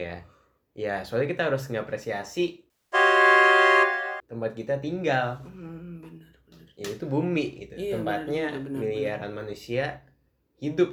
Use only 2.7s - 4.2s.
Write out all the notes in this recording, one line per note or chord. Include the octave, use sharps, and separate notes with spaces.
F#4 G4 C#5 D#5 F5 C6